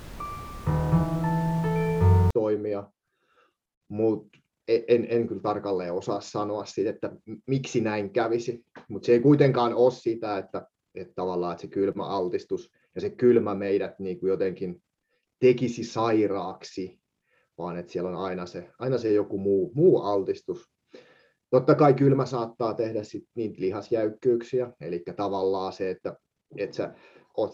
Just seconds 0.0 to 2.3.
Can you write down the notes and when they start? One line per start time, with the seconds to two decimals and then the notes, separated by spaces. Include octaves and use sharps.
0.20 D6
0.66 D#1
0.92 E3
1.24 A5
1.64 A4
1.76 D7
2.00 F#2